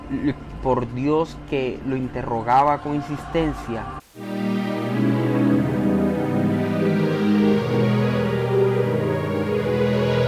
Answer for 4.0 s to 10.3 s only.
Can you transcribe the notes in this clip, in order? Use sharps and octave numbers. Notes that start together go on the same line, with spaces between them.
A#2 G3 D#4 G4
B2 G#3 C#4 E4
B3 D#4
E2 C#3 G3
G#2 E3 G3
D#4 G4
G#2 D#3 G#3 G4 A#4
E2 B2 G#3 A#4 C#5
G#4 B4
B2 G3 G4 A#4
G#4 B4
G2 D#3 G#3 A#4 C#5
A#4 C#5
E2 B2 G#3 G#4 B4
A#4 C#5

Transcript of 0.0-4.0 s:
por Dios que lo interrogaba con insistencia,